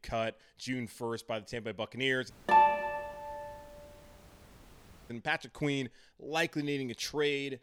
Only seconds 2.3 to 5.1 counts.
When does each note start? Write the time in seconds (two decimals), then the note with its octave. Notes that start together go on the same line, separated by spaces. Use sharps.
2.49 D5 A5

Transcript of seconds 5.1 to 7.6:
And Patrick Queen likely needing a trade.